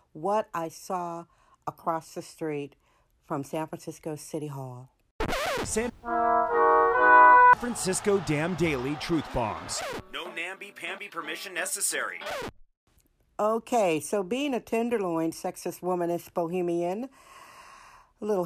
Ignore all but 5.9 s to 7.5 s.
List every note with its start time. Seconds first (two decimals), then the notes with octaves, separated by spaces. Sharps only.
6.04 A#3 E4
6.49 G#3 D#4 F#4 A#4
6.93 G#3 D#4 F#4 B4